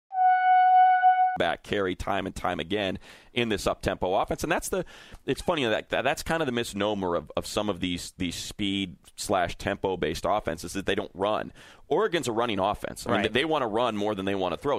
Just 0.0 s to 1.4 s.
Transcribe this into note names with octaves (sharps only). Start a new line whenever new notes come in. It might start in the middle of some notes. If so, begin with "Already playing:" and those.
F#5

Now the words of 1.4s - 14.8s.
back, carry time and time again in this up tempo offense, and that's the it's funny that, that that's kind of the misnomer of, of some of these these speed slash tempo based offenses that they don't run. Oregon's a running offense. I mean, Right. they want to run more than they want to throw.